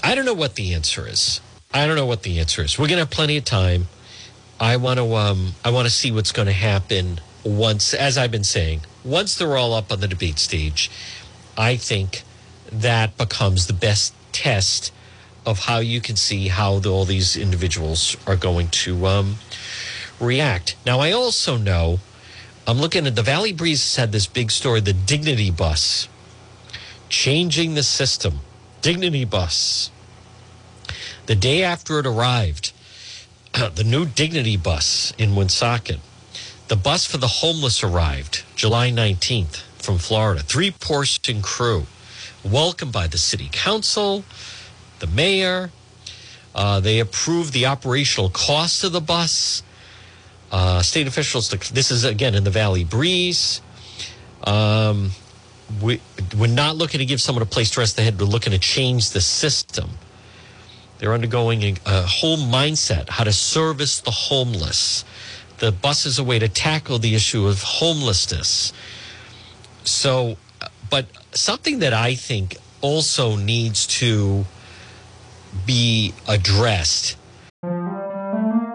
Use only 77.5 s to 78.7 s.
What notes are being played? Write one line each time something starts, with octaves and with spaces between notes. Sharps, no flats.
F3
G3
G3
A3
A#3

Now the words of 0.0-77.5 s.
I don't know what the answer is. I don't know what the answer is. We're to have plenty of time. I want to um, I want to see what's going to happen once, as I've been saying, once they're all up on the debate stage. I think that becomes the best test of how you can see how the, all these individuals are going to um, react. Now, I also know I'm looking at the Valley Breeze had this big story, the Dignity Bus changing the system. Dignity Bus. The day after it arrived, the new Dignity Bus in Woonsocket, the bus for the homeless arrived July 19th from Florida. Three person crew, welcomed by the city council, the mayor. Uh, they approved the operational cost of the bus. Uh, state officials, this is again in the Valley Breeze. Um, we, we're not looking to give someone a place to rest their head. We're looking to change the system. They're undergoing a, a whole mindset how to service the homeless. The bus is a way to tackle the issue of homelessness. So, but something that I think also needs to be addressed